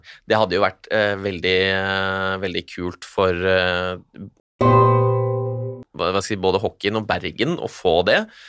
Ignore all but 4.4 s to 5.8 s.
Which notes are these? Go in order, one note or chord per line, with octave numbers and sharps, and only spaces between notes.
A#2 B3 G4 C5